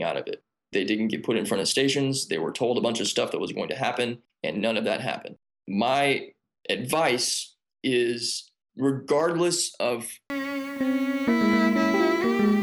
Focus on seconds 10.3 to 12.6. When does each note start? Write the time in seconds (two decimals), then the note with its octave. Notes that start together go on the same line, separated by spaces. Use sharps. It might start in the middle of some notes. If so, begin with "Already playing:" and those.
Already playing: C#4
10.80 C4 C#4
11.27 A#3 E4
11.41 G#3
11.53 A#3
11.76 C#4 E4
11.94 G4
11.99 F4
12.23 A#3 G4
12.39 G#3